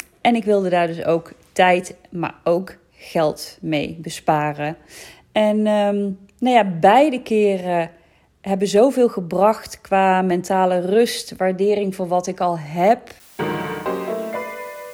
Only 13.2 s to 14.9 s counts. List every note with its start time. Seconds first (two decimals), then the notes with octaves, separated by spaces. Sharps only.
13.39 C#2 G#2 D3 D#3 F3 F#3
13.86 F#3 A#3 C#4 G4 C5 D#5
14.07 A3 A#3 E4
14.33 B4 D5 C7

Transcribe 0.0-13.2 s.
en ik wilde daar dus ook tijd, maar ook geld mee besparen. En um, nou ja, beide keren hebben zoveel gebracht qua mentale rust, waardering voor wat ik al heb,